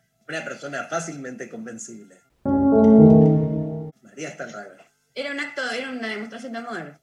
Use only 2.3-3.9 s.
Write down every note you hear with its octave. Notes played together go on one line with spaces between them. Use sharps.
C#4
A3
D#3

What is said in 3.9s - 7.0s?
María Stanriver. Era un acto, era una demostración de amor.